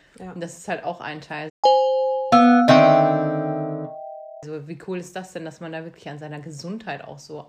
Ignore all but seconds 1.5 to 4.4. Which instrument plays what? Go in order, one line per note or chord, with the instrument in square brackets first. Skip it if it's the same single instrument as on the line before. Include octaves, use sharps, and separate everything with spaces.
[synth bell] C5 G#5
[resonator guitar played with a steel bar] B3 [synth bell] F5 E6
[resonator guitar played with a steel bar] D3 D#3 C4 [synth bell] D#5 E5 G5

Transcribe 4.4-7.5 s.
So, wie cool ist das denn, dass man da wirklich an seiner Gesundheit auch so